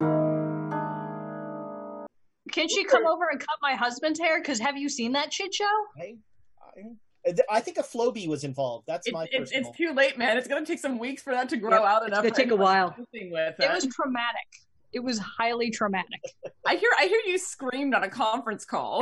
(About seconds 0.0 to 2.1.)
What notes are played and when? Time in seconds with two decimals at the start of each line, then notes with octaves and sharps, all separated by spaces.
0.01 G#2 D#3 A#3 E4
0.71 D4 G#4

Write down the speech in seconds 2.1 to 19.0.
Can she come over and cut my husband's hair? Because have you seen that shit show? I, I, I think a Flowbee was involved. That's It's, my it's, personal. it's too late, man. It's going to take some weeks for that to grow Yep, out it's enough. gonna take a while. to do anything With It it. was traumatic. It was highly traumatic. I hear. I hear you screamed on a conference call.